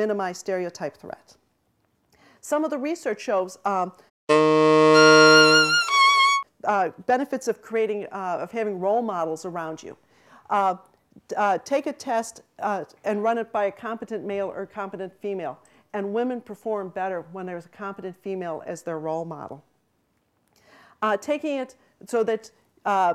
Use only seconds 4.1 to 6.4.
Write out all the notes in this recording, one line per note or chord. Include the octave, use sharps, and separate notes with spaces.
D#3
F6
C#6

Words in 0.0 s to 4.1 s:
minimize stereotype threat. Some of the research shows um,